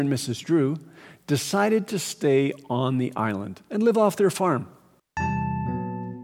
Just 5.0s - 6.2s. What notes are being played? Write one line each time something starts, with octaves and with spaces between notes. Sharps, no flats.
E2 C3 E3 G3 A5
A#2 F#3 B3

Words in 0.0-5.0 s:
and Mrs. Drew, decided to stay on the island and live off their farm